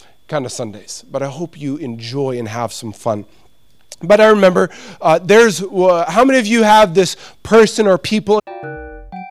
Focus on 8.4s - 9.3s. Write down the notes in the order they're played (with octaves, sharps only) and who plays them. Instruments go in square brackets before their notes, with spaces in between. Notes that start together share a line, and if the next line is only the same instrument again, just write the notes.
[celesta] F4 F#4 F5 [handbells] D5 G5
[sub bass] C#3 [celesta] D#4 A#4 F#6
[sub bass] B1
F1
[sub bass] F#3 [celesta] F#5 [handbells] G5 D7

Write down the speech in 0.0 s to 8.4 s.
kind of Sundays. But I hope you enjoy and have some fun. But I remember uh, there's uh, how many of you have this person or people